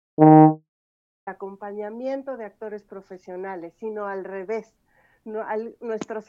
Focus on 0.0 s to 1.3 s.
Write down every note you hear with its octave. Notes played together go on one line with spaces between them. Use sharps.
D#3